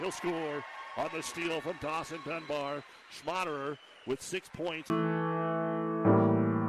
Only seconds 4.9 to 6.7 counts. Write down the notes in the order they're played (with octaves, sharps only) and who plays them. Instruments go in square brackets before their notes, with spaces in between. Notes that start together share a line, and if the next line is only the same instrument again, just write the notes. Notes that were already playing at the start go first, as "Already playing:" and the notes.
Already playing: [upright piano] E3 A3
A2 E3 G3 A#3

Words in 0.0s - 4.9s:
He'll score on the steal from Dawson Dunbar. Schmaderer with six points.